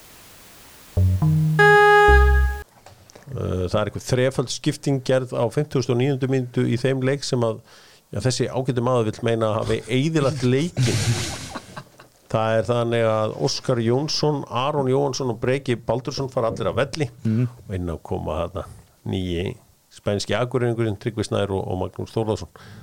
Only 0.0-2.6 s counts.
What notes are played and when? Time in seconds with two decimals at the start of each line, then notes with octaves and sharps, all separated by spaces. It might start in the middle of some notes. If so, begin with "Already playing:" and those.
0.97 F#2
1.22 D#3
1.59 G#4
2.08 C2